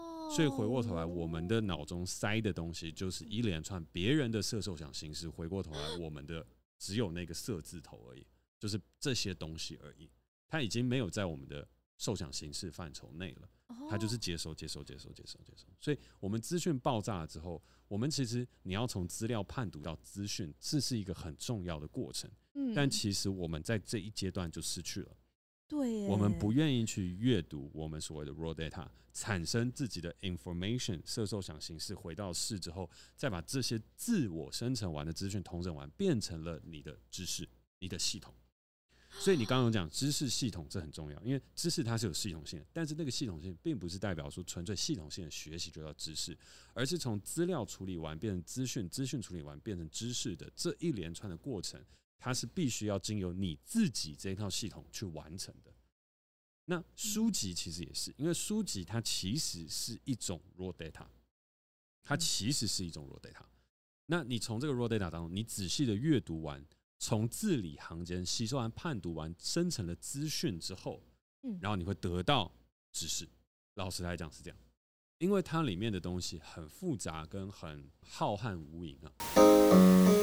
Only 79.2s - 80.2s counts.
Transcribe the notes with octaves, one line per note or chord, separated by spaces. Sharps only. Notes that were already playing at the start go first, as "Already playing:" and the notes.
Already playing: A#5
G#3 C4 D#4
F#2
G#3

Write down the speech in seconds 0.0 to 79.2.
所以回过头来，我们的脑中塞的东西就是一连串别人的设受想形式，回过头来，我们的只有那个色字头而已，就是这些东西而已，它已经没有在我们的。受想形式范畴内了，它就是接收、接收、接收、接收、接收。所以，我们资讯爆炸了之后，我们其实你要从资料判读到资讯，这是一个很重要的过程。嗯，但其实我们在这一阶段就失去了。对，我们不愿意去阅读我们所谓的 raw data，产生自己的 information，色受想形式回到市之后，再把这些自我生成完的资讯统整完，变成了你的知识、你的系统。所以你刚刚讲知识系统，这很重要，因为知识它是有系统性的，但是那个系统性并不是代表说纯粹系统性的学习就叫知识，而是从资料处理完变成资讯，资讯处理完变成知识的这一连串的过程，它是必须要经由你自己这一套系统去完成的。那书籍其实也是，因为书籍它其实是一种 raw data，它其实是一种 raw data。那你从这个 raw data 当中，你仔细的阅读完。从字里行间吸收完、判读完、生成的资讯之后，嗯，然后你会得到知识。老实来讲是这样，因为它里面的东西很复杂跟很浩瀚无垠啊。